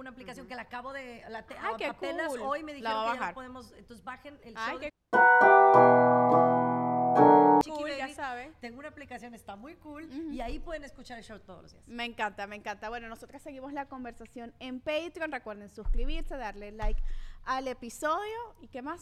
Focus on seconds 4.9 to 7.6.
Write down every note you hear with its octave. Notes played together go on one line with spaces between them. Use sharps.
F#4 B4 F#5 A#5
G4 E5
B2 E3 G#5
E3 B3
D3 F#3 A#4 G#5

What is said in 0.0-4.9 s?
una aplicación que la acabo de. La apenas hoy me dijeron que ya podemos. Entonces bajen el show de